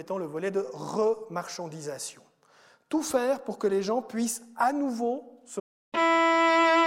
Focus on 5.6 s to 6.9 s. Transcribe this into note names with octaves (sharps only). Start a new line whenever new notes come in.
E4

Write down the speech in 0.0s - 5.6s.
étant le volet de remarchandisation. Tout faire pour que les gens puissent à nouveau se